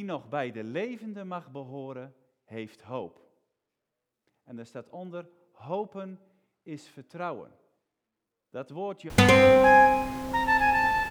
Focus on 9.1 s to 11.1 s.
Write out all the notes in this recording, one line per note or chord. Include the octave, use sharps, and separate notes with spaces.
B3
C4
G#5
A#5
A5
G#5
A5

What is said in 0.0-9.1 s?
nog bij de levenden mag behoren, heeft hoop. En er staat onder, hopen is vertrouwen. Dat woordje